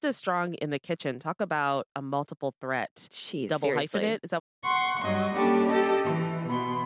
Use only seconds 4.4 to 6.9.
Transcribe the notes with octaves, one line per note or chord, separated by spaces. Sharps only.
F#5 C6 C#6
G2 F#3 D#5
G3 A#3 C#4 D4 G4 A4
G4 A4 D#5
E3
B2 B5 C6